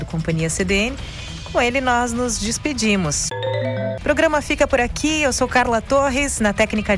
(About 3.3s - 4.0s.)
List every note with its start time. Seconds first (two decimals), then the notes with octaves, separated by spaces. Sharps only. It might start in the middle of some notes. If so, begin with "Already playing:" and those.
3.31 A2 B4
3.43 A2 C5
3.54 D5
3.62 B3 E5
3.77 G3